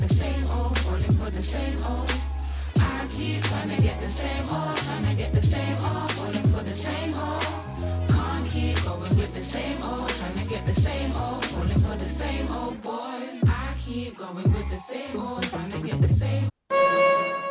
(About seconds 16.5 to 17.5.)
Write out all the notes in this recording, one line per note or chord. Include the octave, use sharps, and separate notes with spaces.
C#5